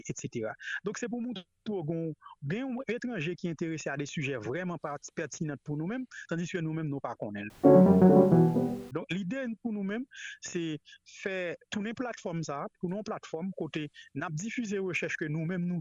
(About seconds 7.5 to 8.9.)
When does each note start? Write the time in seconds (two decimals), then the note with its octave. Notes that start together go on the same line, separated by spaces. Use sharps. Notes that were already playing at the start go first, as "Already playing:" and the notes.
7.63 D3 A3 C#4 F#4
7.75 F#3
7.86 F#2 G3
8.01 F#3
8.08 D3 A3 C#4 F#4
8.16 G3
8.32 B2 E3
8.54 G3 B3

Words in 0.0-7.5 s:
etc. Donk se pou moun gon un étranger qui est intéressé à des sujets vraiment pertinents pour nous-mêmes tandis que nous-mêmes nous pas connaissons.